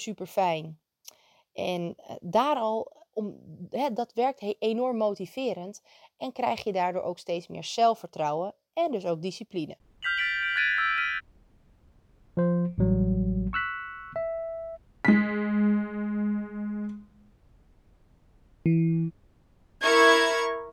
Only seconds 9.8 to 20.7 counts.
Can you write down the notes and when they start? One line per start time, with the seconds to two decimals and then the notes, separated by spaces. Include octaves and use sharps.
10.03 F6 G6 B6 F7 F#7
10.18 F6 A6 B6 D7 F#7
10.43 D7
10.56 F#6 G#6 A6 D7 D#7
10.78 E6 B6
10.98 F6 B6 D#7
12.37 F3 C5
12.78 A1 F#3 G3
13.53 C#6 E6 F#6 B6
14.16 E5
15.05 G#3 B6
18.66 E3
19.82 E4 A#4 C#6 G#6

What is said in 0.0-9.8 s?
super fijn. En uh, daar al, om, dat werkt enorm motiverend en krijg je daardoor ook steeds meer zelfvertrouwen en dus ook discipline.